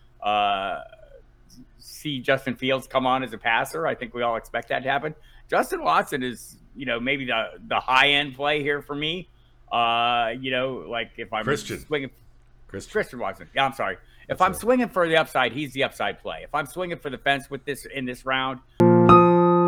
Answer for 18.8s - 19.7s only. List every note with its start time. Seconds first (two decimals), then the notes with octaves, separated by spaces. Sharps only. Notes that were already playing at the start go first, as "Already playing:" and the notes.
Already playing: A#2 F3
19.09 F3 D#6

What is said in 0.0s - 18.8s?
uh, see Justin Fields come on as a passer. I think we all expect that to happen. Justin Watson is, you know, maybe the the high end play here for me. Uh, you know, like if I'm Christian. swinging, Christian. Christian Watson. Yeah, I'm sorry. If That's I'm right. swinging for the upside, he's the upside play. If I'm swinging for the fence with this in this round,